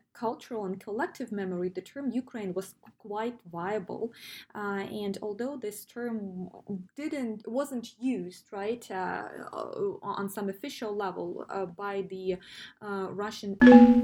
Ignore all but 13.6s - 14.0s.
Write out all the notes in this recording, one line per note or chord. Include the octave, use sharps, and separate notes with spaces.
B3
B4
A#3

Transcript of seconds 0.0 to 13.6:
cultural and collective memory, the term Ukraine was quite viable uh, and although this term didn't wasn't used right uh, on some official level uh, by the uh, Russian